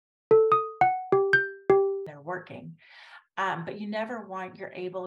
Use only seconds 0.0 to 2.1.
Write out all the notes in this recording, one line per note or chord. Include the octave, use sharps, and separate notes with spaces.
A4
D#6
F#5
G4
G6
G4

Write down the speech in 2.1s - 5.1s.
they're working, um, but you never want your ABLE